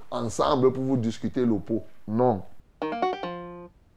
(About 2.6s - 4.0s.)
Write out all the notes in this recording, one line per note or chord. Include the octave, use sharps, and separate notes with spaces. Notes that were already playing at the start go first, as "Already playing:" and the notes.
D#3
A#3
F#4
G4
F3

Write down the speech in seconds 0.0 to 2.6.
ensemble pour vous discuter le pot Non.